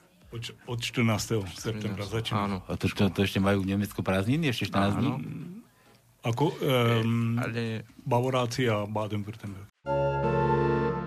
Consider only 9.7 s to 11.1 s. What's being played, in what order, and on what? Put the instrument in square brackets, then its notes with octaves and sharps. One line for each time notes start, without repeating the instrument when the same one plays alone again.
[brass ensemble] C#2 [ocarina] C#5 [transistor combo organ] F5 [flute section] A5
[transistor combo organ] F3 A3 [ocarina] A#4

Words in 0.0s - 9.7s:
Od, od 14. septembra začína. Áno. A to, to, to ešte majú v Nemecku prázdniny, ešte 14 dní? Ako um, Ale Bavoráci a Baden-Württemberg.